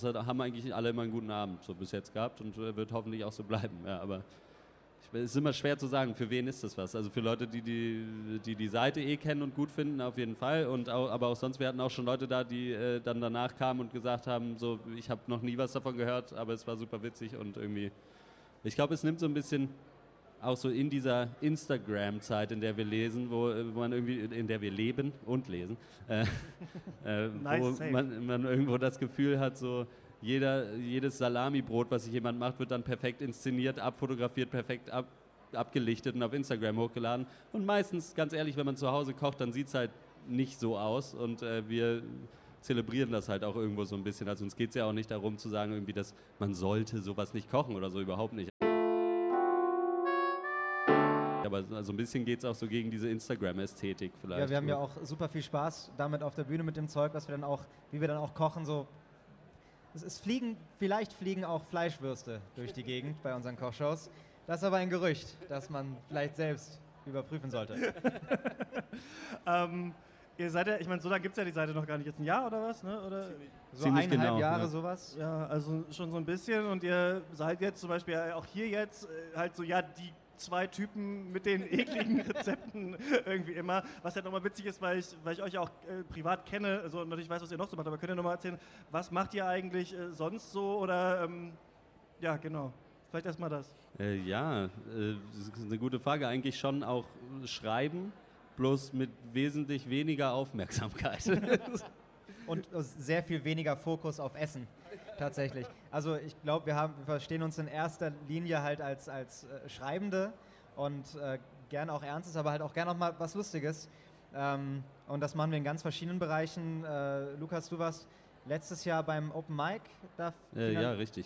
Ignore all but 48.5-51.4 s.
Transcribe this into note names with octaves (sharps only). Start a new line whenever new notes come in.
A3 F4 B5
C4 D#4 F#4
C#5
D5
B2 D3 A3 C4 C#4 C#5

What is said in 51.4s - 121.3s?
Aber so ein bisschen geht es auch so gegen diese Instagram-Ästhetik vielleicht. Ja, wir haben ja auch super viel Spaß damit auf der Bühne mit dem Zeug, was wir dann auch, wie wir dann auch kochen, so es, fliegen, vielleicht fliegen auch Fleischwürste durch die Gegend bei unseren Kochshows. Das ist aber ein Gerücht, das man vielleicht selbst überprüfen sollte. ähm, ihr seid ja, ich meine, so lange gibt es ja die Seite noch gar nicht. Jetzt ein Jahr oder was? Ne? Oder? So Ziemlich eineinhalb genau, Jahre ja. sowas? Ja, also schon so ein bisschen. Und ihr seid jetzt zum Beispiel auch hier jetzt äh, halt so, ja, die zwei Typen mit den ekligen Rezepten irgendwie immer. Was ja nochmal witzig ist, weil ich, weil ich euch auch äh, privat kenne, also natürlich weiß, was ihr noch so macht, aber könnt ihr nochmal erzählen, was macht ihr eigentlich äh, sonst so oder ähm, ja, genau. Vielleicht erstmal das. Äh, ja, äh, das ist eine gute Frage. Eigentlich schon auch schreiben. bloß mit wesentlich weniger Aufmerksamkeit. und sehr viel weniger Fokus auf Essen tatsächlich. Also ich glaube, wir, wir verstehen uns in erster Linie halt als, als äh, Schreibende und äh, gerne auch Ernstes, aber halt auch gerne auch mal was Lustiges. Ähm, und das machen wir in ganz verschiedenen Bereichen. Äh, Lukas, du warst letztes Jahr beim Open Mic da äh, ja, richtig.